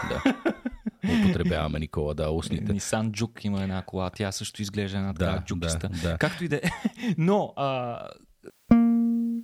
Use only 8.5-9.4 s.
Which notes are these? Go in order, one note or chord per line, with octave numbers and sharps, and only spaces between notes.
A#3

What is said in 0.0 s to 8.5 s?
да. употребяваме, Никола, да, устните. Нисан Джук има една кола, тя също изглежда една така да, джукиста. Да, да. Както и да е. Но, а,